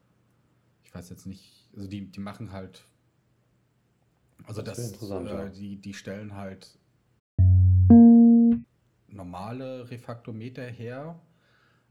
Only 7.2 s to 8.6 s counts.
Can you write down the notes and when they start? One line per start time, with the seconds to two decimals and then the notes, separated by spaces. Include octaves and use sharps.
7.39 F#2
7.90 A#3